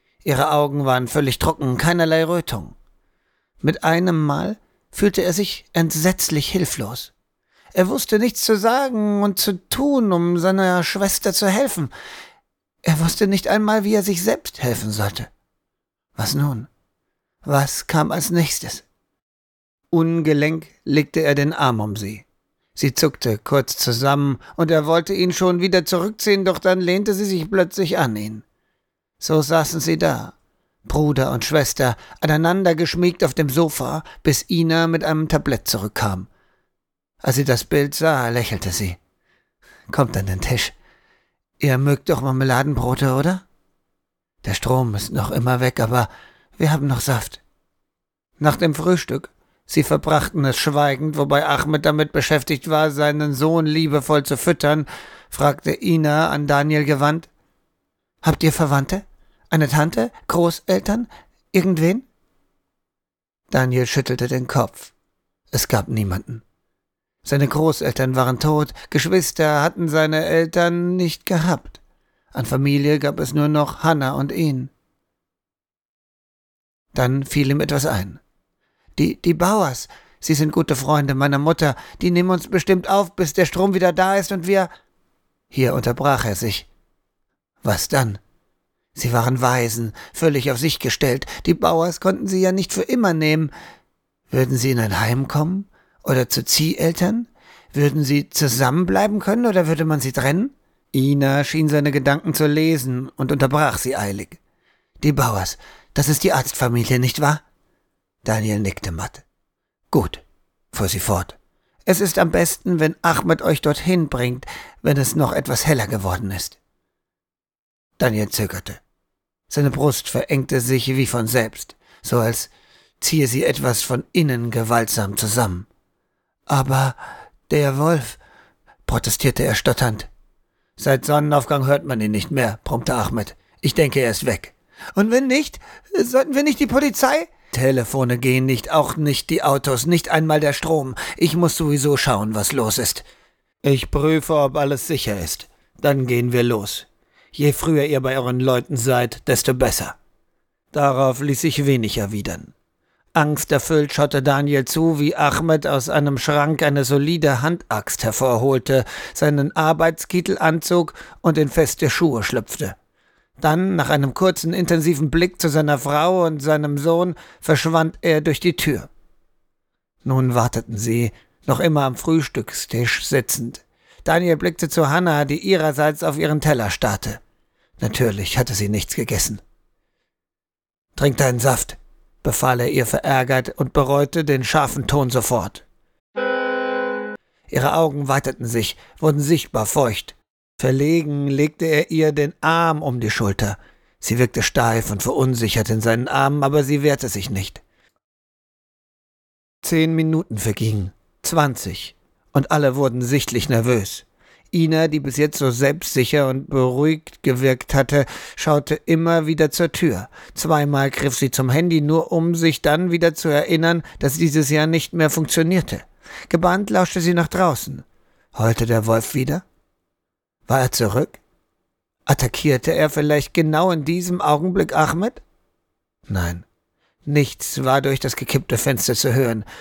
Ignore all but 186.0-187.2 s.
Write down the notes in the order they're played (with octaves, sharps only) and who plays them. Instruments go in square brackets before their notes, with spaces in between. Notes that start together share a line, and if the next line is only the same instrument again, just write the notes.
[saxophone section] G#3 C4 B4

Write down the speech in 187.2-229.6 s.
Ihre Augen weiteten sich, wurden sichtbar feucht. Verlegen legte er ihr den Arm um die Schulter, Sie wirkte steif und verunsichert in seinen Armen, aber sie wehrte sich nicht. Zehn Minuten vergingen, zwanzig, und alle wurden sichtlich nervös. Ina, die bis jetzt so selbstsicher und beruhigt gewirkt hatte, schaute immer wieder zur Tür. Zweimal griff sie zum Handy, nur um sich dann wieder zu erinnern, dass dieses Jahr nicht mehr funktionierte. Gebannt lauschte sie nach draußen. Heulte der Wolf wieder? War er zurück? Attackierte er vielleicht genau in diesem Augenblick Ahmed? Nein. Nichts war durch das gekippte Fenster zu hören,